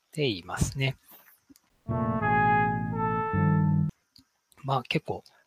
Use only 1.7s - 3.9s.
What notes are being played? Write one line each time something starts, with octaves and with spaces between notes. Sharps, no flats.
F1 A#1 A#2 A3
A1 B2 G#4
A4
G2 D#3 F3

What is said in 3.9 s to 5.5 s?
まあ結構、